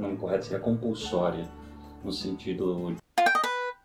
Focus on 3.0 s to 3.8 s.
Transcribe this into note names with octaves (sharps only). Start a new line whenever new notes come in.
F4
G5
D#5
B4